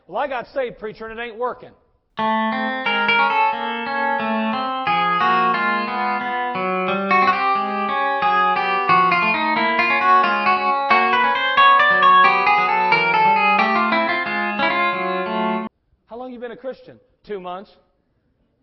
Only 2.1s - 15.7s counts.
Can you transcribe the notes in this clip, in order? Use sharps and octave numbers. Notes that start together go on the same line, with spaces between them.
A3
C4
G#3 A#4
A#4
C#4
A4
A#3
C#4
A3
C4
F3 G#4
A#3 F#4
G#3 F4
B3
B3
F#3
G3
F#4
C4
F#4
G4
G#3
C#4
F#3 G#4
B3 G4
F3 F#4
F4
A3
D#4
A#3 E4
F4
C#4
F#4
G#3 F4
F#4
C#4
A#3 F#4
B4
C#4
C5
B3 C#5
D5
F#3
C#5
B3 G4
G#4
F#3
A4
E3 A#4
A4
G3
G#4
A3 G4
F4
C4 E4
F4
G#3 F4
C#4 E4
F4
F#3
A3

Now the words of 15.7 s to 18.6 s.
How long you been a Christian? Two months.